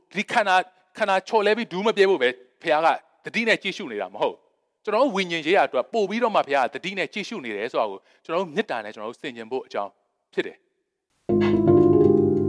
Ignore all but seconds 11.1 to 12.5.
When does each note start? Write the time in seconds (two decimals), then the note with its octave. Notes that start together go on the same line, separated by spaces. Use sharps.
11.29 G#1 F4
11.53 E4
11.66 G2 D3 F4
11.77 F#4
11.93 G#4
12.01 G#1 G4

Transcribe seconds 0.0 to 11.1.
ဒီခန္ဓာခန္ဓာချော်လဲပြီးဒူးမပြေဖို့ပဲဖះကတတိနဲ့ကြည့်ရှုနေတာမဟုတ်ကျွန်တော်တို့ဝိညာဉ်ရေးရအတွက်ပို့ပြီးတော့မှဖះကတတိနဲ့ကြည့်ရှုနေတယ်ဆိုတာကိုကျွန်တော်တို့မေတ္တာနဲ့ကျွန်တော်တို့ဆင်ခြင်ဖို့အကြောင်းဖြစ်တယ်